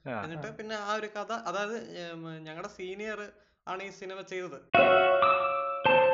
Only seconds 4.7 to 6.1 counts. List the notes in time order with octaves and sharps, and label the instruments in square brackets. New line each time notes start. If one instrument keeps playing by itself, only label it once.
[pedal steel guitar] F#4 E5 [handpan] C#5 F5
[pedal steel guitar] D6 E6
C5 A5